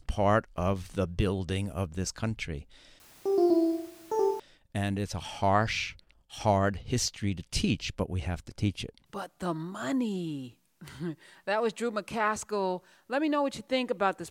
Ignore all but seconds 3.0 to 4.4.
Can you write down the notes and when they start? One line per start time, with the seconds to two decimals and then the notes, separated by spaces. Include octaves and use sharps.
3.25 G4
3.38 F4
3.50 E4
4.11 A4
4.19 G4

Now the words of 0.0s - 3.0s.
part of the building of this country.